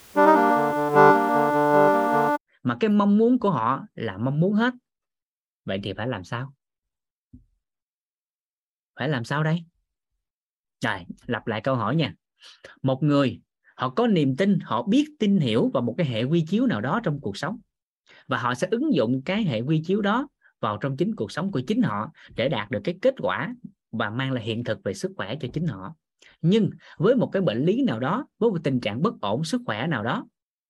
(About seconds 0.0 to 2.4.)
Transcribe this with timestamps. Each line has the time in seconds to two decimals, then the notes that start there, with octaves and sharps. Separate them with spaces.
0.16 G3 D4
0.26 D#4
0.33 A#3 D4
0.56 D3
0.75 D3
0.95 G3 D4
1.14 A#3
1.34 D3
1.53 D3
1.73 G3
1.93 A#3
2.12 D3